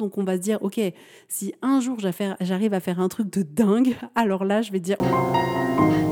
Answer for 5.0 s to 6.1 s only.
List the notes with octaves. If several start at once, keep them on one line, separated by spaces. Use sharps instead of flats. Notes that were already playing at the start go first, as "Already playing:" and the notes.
Already playing: C#2 C3 F#3 C4
C6
A#5
A#5
A#1 G#2 D#3 F#3 A#3 C6